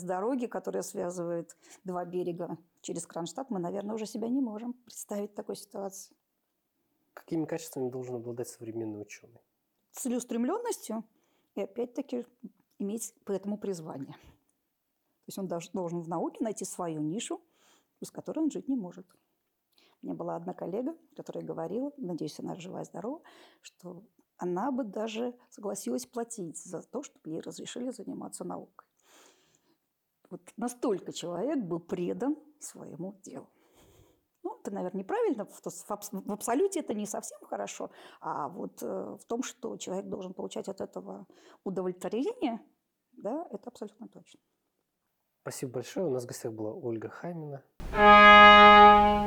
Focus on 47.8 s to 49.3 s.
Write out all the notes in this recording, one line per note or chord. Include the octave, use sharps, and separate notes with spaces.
G#3 G#4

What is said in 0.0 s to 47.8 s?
дороги, которая связывает два берега через Кронштадт, мы, наверное, уже себя не можем представить такой ситуации. Какими качествами должен обладать современный ученый? Целеустремленностью и, опять-таки, иметь по этому призвание. То есть он должен в науке найти свою нишу, без которой он жить не может. У меня была одна коллега, которая говорила, надеюсь, она жива и здорова, что она бы даже согласилась платить за то, чтобы ей разрешили заниматься наукой. Вот настолько человек был предан своему делу. Ну, это, наверное, неправильно. В, абсолюте это не совсем хорошо. А вот э, в том, что человек должен получать от этого удовлетворение, да, это абсолютно точно. Спасибо большое. У нас в гостях была Ольга Хамина,